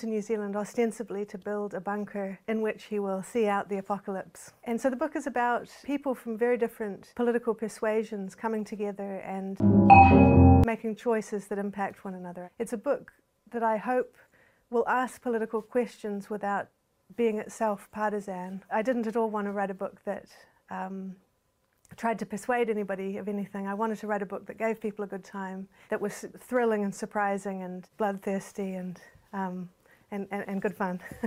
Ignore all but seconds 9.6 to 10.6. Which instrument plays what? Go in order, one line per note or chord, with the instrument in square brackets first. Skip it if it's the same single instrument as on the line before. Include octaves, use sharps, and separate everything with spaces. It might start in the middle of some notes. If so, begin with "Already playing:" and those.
Already playing: [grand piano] G#2 G3 C#4 E4
G3 C#4 E4
[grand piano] F2 [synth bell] G5
[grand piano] C3 G3 A#3 C#4
F2